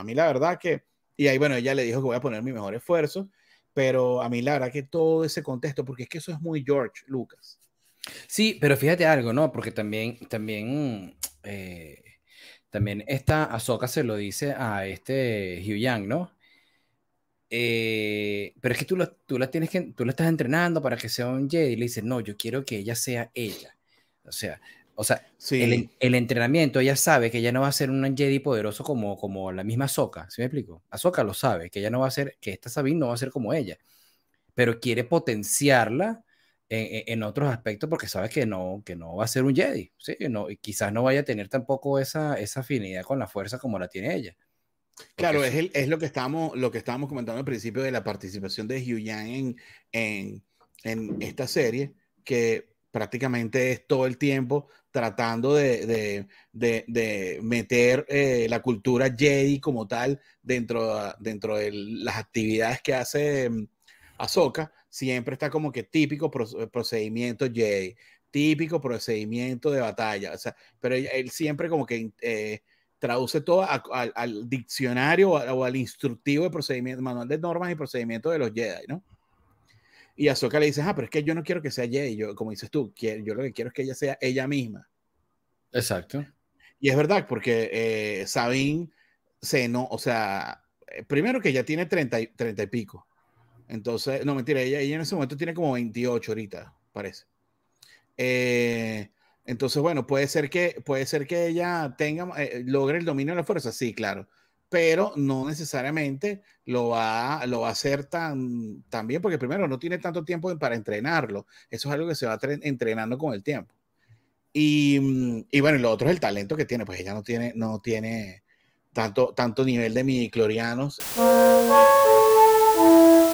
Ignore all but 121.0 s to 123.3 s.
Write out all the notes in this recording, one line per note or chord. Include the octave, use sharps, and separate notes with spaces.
A#3 C5
C#5 A5
A4
E4